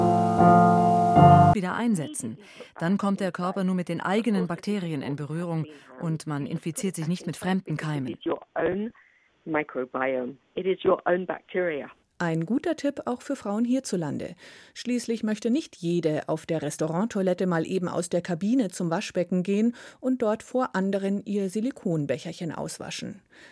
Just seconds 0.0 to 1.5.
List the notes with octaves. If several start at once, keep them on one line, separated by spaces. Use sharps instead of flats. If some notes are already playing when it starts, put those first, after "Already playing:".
Already playing: A2 F3 F5
A2 F3 F5
F5
G2 D3 F3 F5